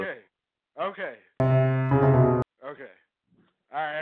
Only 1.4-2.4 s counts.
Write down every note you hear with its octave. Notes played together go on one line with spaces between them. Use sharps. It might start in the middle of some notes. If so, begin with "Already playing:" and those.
Already playing: C3
C#3
C3
B2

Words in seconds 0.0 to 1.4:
Okay. Okay.